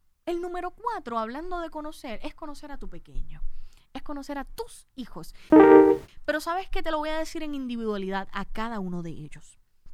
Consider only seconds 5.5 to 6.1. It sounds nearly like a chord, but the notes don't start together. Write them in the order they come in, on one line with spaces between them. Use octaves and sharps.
D#4 A4 G4 A#4